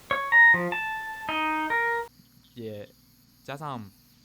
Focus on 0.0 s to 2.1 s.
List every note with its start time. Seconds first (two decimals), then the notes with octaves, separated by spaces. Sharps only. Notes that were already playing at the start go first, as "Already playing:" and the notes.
0.11 C#5
0.32 A#5
0.54 F3
0.72 A5
1.29 D#4
1.70 A#4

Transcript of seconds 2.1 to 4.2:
也加上